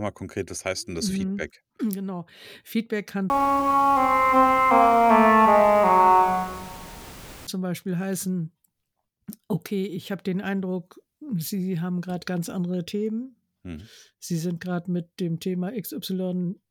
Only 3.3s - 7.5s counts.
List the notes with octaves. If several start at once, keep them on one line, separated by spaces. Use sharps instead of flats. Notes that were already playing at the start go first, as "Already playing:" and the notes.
Already playing: C#4
C#4
C4
C4
A#3
A3
G#3
F#3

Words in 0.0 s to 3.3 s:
mal konkret, was heißt denn das mhm. Feedback? Genau. Feedback kann